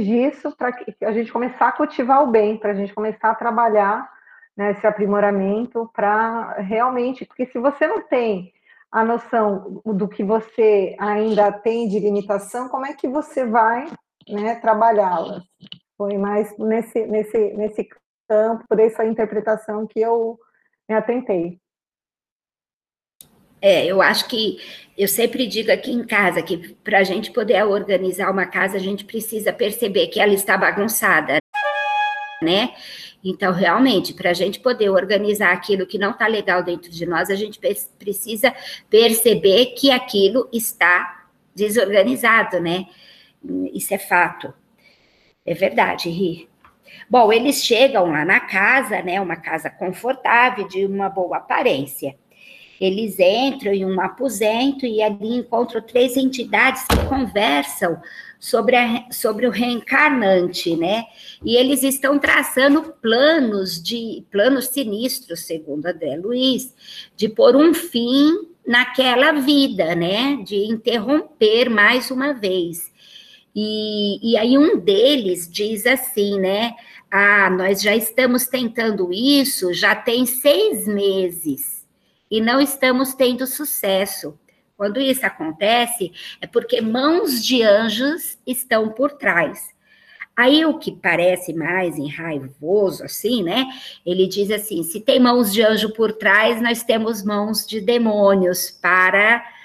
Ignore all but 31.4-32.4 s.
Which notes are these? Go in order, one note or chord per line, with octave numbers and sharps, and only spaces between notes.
G#5
D5
G#5